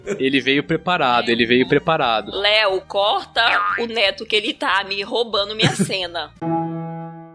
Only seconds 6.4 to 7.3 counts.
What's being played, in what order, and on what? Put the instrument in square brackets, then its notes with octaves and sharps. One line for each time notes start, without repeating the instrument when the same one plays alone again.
[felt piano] E3